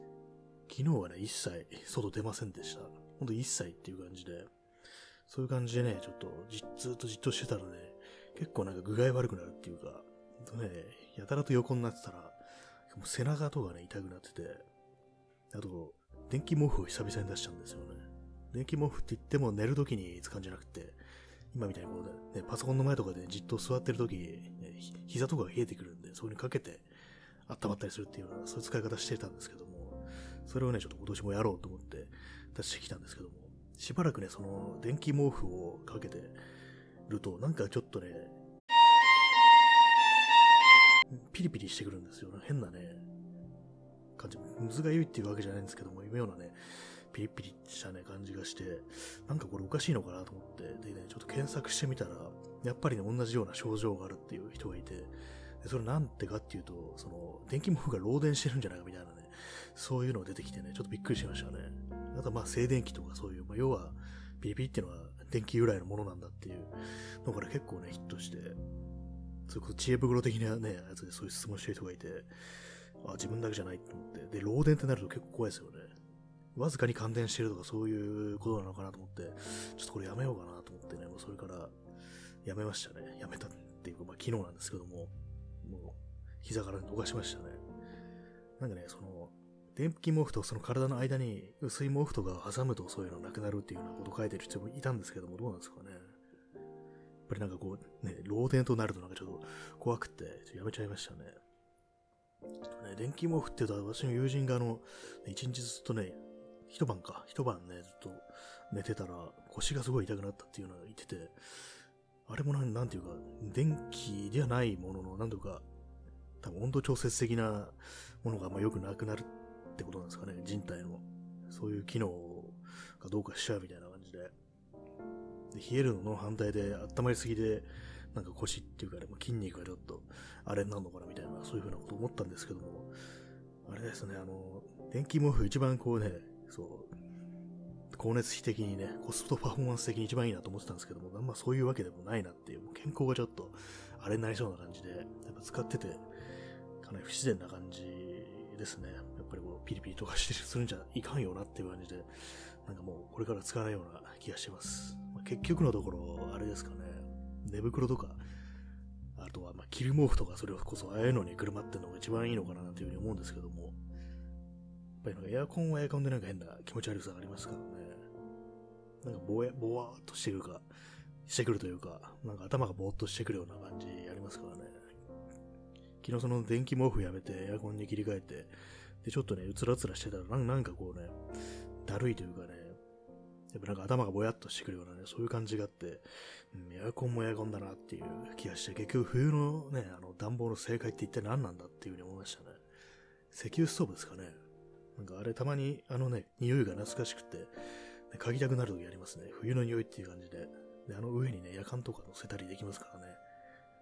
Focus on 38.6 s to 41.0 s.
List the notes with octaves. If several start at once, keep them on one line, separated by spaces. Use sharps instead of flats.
A#5
C6
A#5
A5
A#5
C6